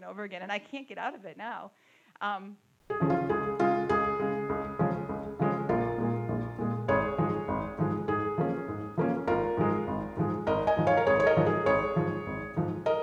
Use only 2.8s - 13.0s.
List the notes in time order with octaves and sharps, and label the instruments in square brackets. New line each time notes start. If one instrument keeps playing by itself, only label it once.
[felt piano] G#4
C#3 F3 C#4
F4
C#2 G#4
C#3 G#3 F4
C#2 G#4
C#3 G#3
C#2
C#3 F3 G#3 C#4
C#2
C#3 F3 G#3 C#4
A#1 F4 A#4
A#2 G#3
A#1
A#2 G#3
G#1 G#4 C#5
G#2 F3 G#3
G#1
G#2 F3 G#3
G#2 G#4
F3 A#3 C#4
G#2
F3 A#3 C#4
G#1 F4 A#4
G#2 F3 G#3
G#1
G#2 F3 G#3
G#1 A#4 D#5
D#5 G#5
G#2 F3
C#5 F5
A#4
G#1 G#4 C#5
C#5
A#4 D#5
G#2 F3
G#4
G#1 G#4 C#5
G#2 F3
G#1
G#2 F3
A#4 D#5